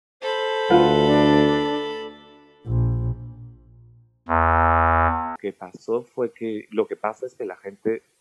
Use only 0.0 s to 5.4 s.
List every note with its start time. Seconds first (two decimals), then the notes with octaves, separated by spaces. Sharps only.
0.22 A4 C5 B5
0.70 D2 F4 B4 F#5
1.06 D4
2.68 A#1
4.28 E2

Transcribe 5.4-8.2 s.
que pasó fue que lo que pasa es que la gente